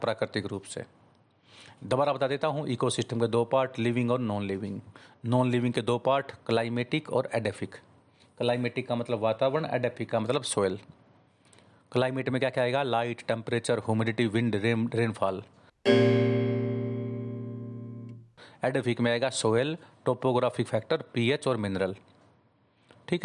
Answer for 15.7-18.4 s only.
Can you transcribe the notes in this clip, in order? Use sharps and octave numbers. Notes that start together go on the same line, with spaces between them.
C2 A#2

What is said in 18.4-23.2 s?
edaphic में आएगा सोयल टोपोग्राफिक फैक्टर पीएच और मिनरल ठीक